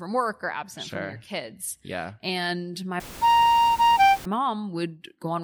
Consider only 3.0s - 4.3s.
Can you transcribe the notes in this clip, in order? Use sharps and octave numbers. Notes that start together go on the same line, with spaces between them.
A#5
A#5
G5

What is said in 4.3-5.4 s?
mom would go on